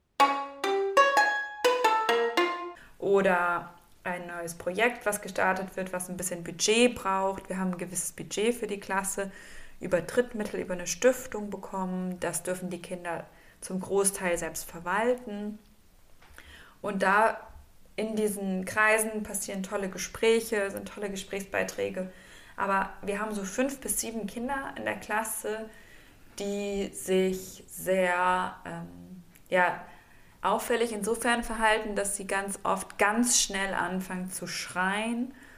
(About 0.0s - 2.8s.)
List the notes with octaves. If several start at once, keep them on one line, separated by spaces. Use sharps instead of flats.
C#4
G4
C#5
G#5
B4
A4
A#3
F4